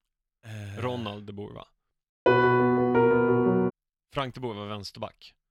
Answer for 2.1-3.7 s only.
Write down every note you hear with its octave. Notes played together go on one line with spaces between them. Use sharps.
B2 B4
B2
B3
B3
B2 A#4
B3
B2
F#3